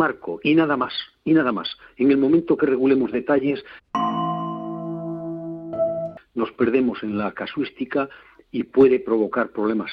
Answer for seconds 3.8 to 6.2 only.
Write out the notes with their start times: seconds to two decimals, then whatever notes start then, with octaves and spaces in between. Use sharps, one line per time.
3.95 E3 A3 C6
5.73 E5